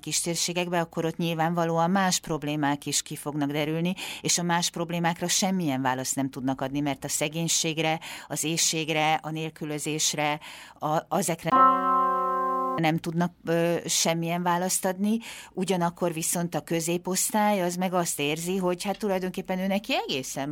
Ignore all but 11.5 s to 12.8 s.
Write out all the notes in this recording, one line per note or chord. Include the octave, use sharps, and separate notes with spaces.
F#3 C4